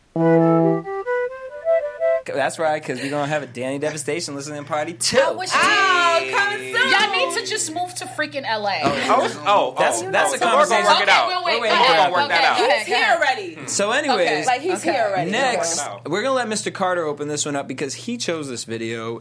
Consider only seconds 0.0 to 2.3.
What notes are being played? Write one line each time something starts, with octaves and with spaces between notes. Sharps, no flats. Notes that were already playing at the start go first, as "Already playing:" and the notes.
E3 B4
A4
G4
G4
B4
C5
B4 D5
C5 E5
B4 D5
C5 E5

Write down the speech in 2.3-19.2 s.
That's right. Because we're gonna have a Dani Devastation listening party too. I wish Oh, coming soon. Y'all need to just move to freaking LA. Oh oh, oh, oh, That's- oh, that's oh, a so we're gonna conversation. work it out. Okay, we'll wait. We're Go gonna work go that out. He's ahead, here already. Hmm. So, anyways, Like he's Okay. here already. next we're gonna let Mr. Carter open this one up because he chose this video.